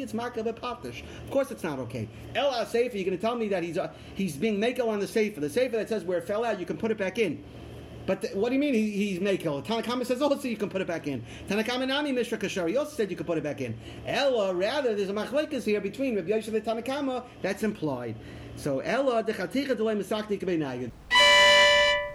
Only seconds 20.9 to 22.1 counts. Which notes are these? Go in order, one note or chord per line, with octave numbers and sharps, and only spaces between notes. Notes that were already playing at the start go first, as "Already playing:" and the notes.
D5 B5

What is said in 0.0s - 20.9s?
It's makal bepatish. Of course, it's not okay. El sefer. You're going to tell me that he's uh, he's being makel on the sefer. The sefer that says where it fell out, you can put it back in. But th- what do you mean he, he's makel? Tanakama says also you can put it back in. Tanakama Nami Mishra Kashari also said you could put it back in. Ella, rather, there's a machlekes here between Rabbi Yosef and Tanakama that's implied. So Ella the chaticha delay misakti kabeinayu.